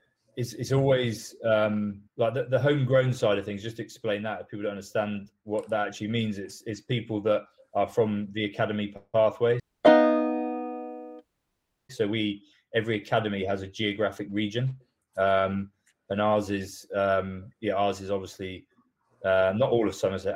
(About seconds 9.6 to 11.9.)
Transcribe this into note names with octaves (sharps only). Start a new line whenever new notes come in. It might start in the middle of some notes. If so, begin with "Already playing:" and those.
B3 D#4 D#5 F5